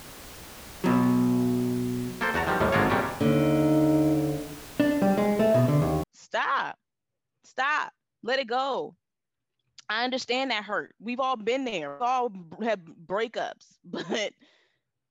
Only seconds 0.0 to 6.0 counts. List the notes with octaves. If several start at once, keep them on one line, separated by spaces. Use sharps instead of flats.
B2 F#3
A#3 A4 C5
E2 F#4 A5 A#5
D#3 F3 G3
D#2 A2 D#3 G3
G#1 D3 G#3 A#3 F4 C#5
F2 A#2 G3 C#4 D4
D#2 D3 D#4
D4
G3
G#3
A3
B2
D3
D#2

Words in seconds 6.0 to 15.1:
stop, stop, let it go. I understand that hurt. We've all been there. We all have breakups, but